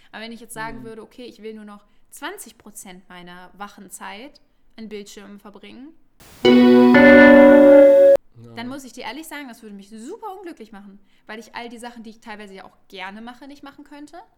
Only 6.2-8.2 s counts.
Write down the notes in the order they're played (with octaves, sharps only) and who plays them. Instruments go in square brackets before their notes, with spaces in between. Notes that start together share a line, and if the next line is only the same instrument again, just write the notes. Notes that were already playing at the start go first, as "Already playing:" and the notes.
[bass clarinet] B3 [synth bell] F#4 B4
[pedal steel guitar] D4 [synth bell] F#4 [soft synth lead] C#5